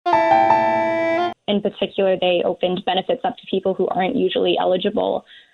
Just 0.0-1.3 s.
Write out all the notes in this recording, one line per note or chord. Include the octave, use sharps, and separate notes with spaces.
F4
E4 A5
G5
A5
F4